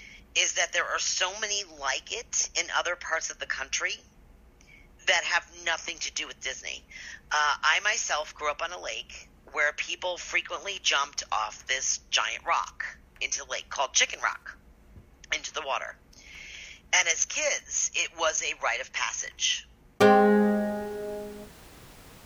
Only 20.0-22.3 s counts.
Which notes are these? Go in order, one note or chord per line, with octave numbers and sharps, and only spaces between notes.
G#3 C4 G4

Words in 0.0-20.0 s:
is that there are so many like it in other parts of the country that have nothing to do with Disney. Uh, I myself grew up on a lake where people frequently jumped off this giant rock into the lake called Chicken Rock into the water. And as kids, it was a rite of passage.